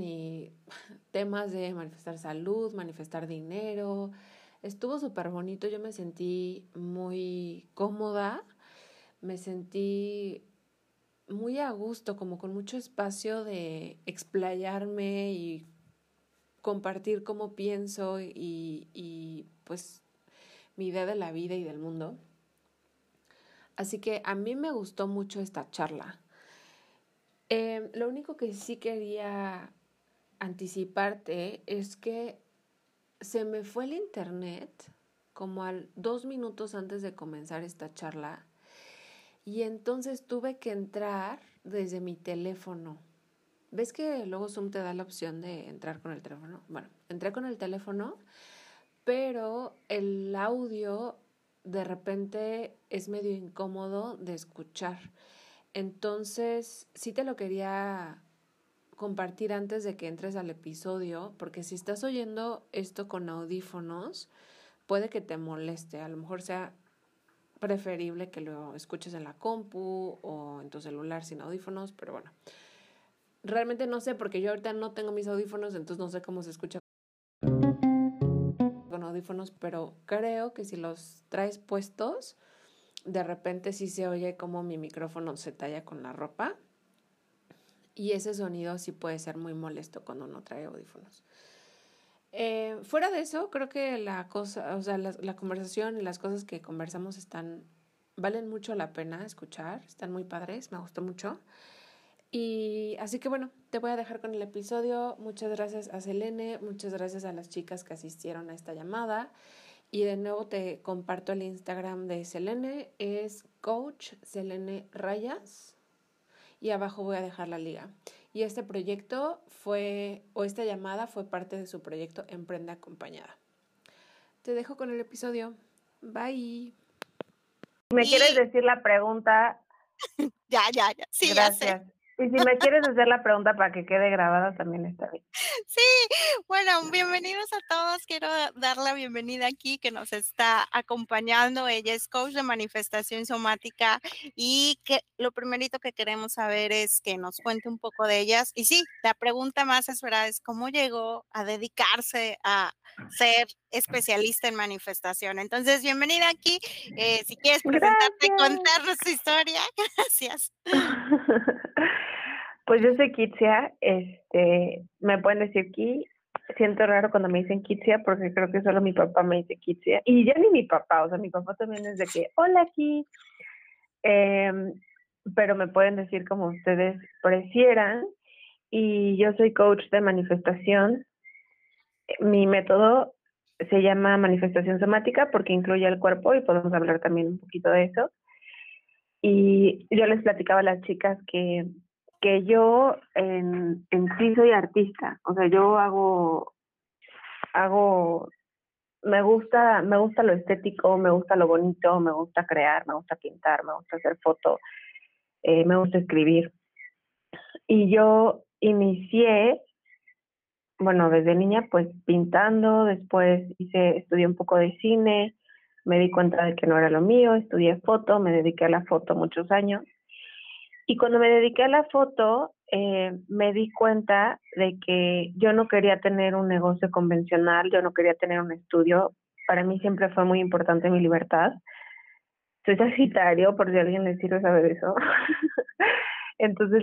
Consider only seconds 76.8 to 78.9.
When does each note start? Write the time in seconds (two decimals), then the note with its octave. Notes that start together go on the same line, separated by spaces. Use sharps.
77.43 D2 C3
77.63 C#4
77.83 C4
78.21 F2 C#3
78.60 B3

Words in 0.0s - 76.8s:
y temas de manifestar salud, manifestar dinero. Estuvo súper bonito, yo me sentí muy cómoda, me sentí muy a gusto, como con mucho espacio de explayarme y compartir cómo pienso y, y pues mi idea de la vida y del mundo. Así que a mí me gustó mucho esta charla. Em, lo único que sí quería anticiparte es que se me fue el internet como al dos minutos antes de comenzar esta charla y entonces tuve que entrar desde mi teléfono. ¿Ves que luego Zoom te da la opción de entrar con el teléfono? Bueno, entré con el teléfono, pero el audio de repente es medio incómodo de escuchar. Entonces, sí te lo quería compartir antes de que entres al episodio, porque si estás oyendo esto con audífonos, puede que te moleste. A lo mejor sea preferible que lo escuches en la compu o en tu celular sin audífonos, pero bueno realmente no sé, porque yo ahorita no tengo mis audífonos, entonces no sé cómo se escucha